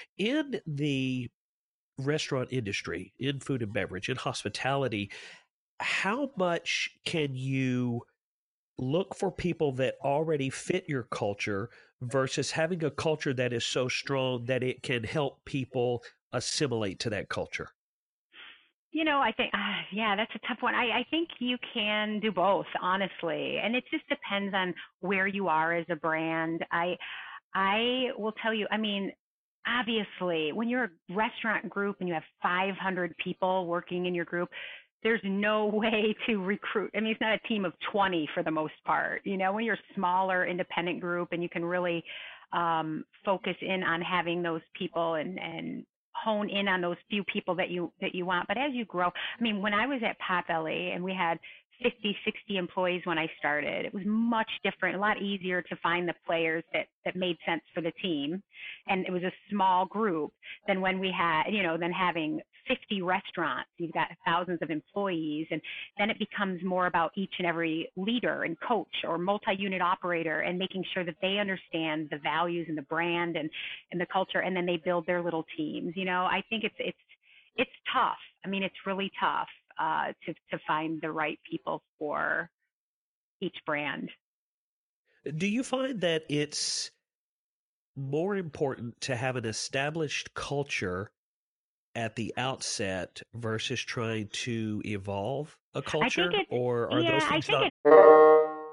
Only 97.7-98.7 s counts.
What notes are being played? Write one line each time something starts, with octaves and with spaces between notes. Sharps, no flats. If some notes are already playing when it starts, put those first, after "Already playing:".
D3
D#3
G3
D#3